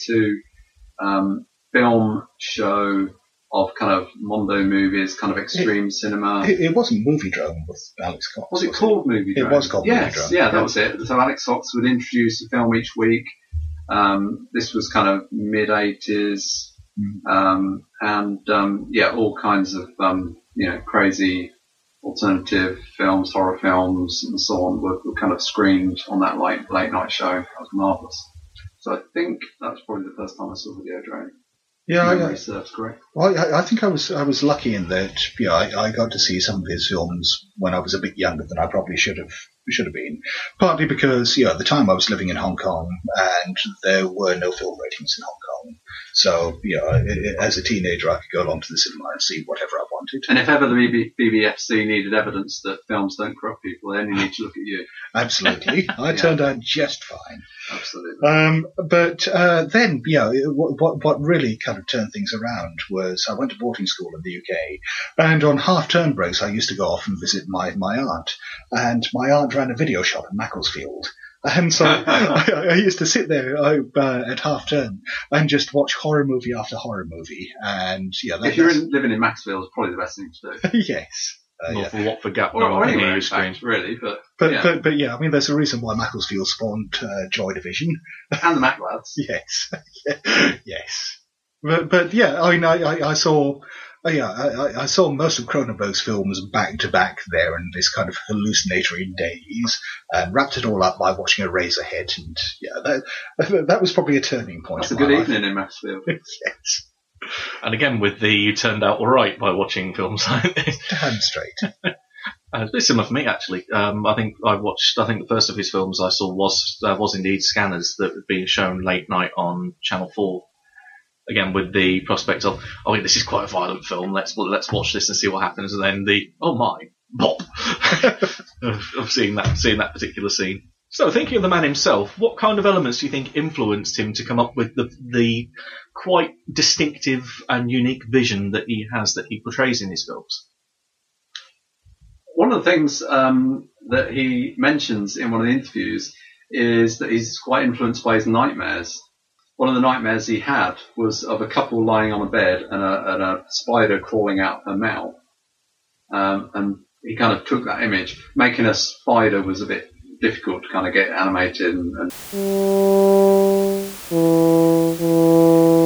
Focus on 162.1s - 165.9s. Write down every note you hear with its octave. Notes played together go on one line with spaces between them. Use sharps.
G3
E3
E3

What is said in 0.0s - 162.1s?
Two um, film show of kind of Mondo movies, kind of extreme cinema. It, it wasn't Moviedrome with Alex Cox. Was it called Movie It was called Movie yes, yeah, that yeah. was it. So Alex Cox would introduce a film each week. Um, this was kind of mid 80s. Mm. Um, and, um, yeah, all kinds of, um, you know, crazy alternative films, horror films and so on were, were kind of screened on that late, late night show. That was marvellous. So I think that was probably the first time I saw Videodrome. Yeah, I- Memory serves correct. Well, I, I think I was I was lucky in that you know, I, I got to see some of his films when I was a bit younger than I probably should have should have been. Partly because you know at the time I was living in Hong Kong and there were no film ratings in Hong Kong, so you know as a teenager I could go along to the cinema and see whatever I wanted. And if ever the BB, BBFC needed evidence that films don't corrupt people, they only need to look at you. Absolutely, I Yeah. turned out just fine. Absolutely. Um, but uh, then, you know, what, what, what really kind of turned things around was I went to boarding school in the UK, and on half-term breaks I used to go off and visit my, my aunt, and my aunt ran a video shop in Macclesfield. And so I, I used to sit there uh, at half term and just watch horror movie after horror movie. And yeah, that, if you're in, living in Maxfield, it's probably the best thing to do. yes, uh, Not yeah. for Watford Gap, Or, no or one can anywhere, in fact, really. But, But, yeah. but but yeah, I mean, there's a reason why Macclesfield spawned uh, Joy Division. and the Macc Lads. Yes, yes. But but yeah, I mean, I I, I saw. Uh, yeah, I, I- I saw most of Cronenberg's films back to back there in this kind of hallucinatory daze, and wrapped it all up by watching Eraserhead, and yeah, that that was probably a turning point. That's a good life. evening in Maxfield. yes, And again, with the you turned out all right by watching films like this. damn straight. Uh, it's similar for me actually. Um, I think I watched. I think the first of his films I saw was uh, was indeed Scanners that was being shown late night on Channel Four. Again, with the prospect of oh, this is quite a violent film. Let's let's watch this and see what happens. And then the oh my bop of, of seeing that seeing that particular scene. So, thinking of the man himself, what kind of elements do you think influenced him to come up with the the quite distinctive and unique vision that he has that he portrays in his films? One of the things um, that he mentions in one of the interviews is that he's quite influenced by his nightmares. One of the nightmares he had was of a couple lying on a bed and a, and a spider crawling out her mouth. Um, and he kind of took that image. Making a spider was a bit difficult to kind of get animated and, and